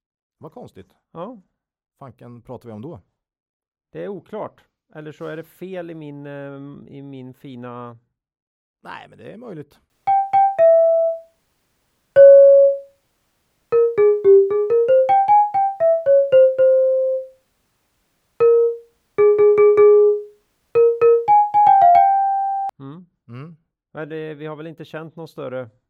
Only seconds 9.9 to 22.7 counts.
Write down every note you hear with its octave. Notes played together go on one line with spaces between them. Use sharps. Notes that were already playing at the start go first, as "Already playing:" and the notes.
G5
G5
E5
C#5
A#4
G#4
G4
G#4
A#4
C5
G5
G#5
G5
E5
C#5
C5
C5
A#4
G#4
G#4
G#4
G#4
A#4
A#4
G#5
G#5
G5
F5
G5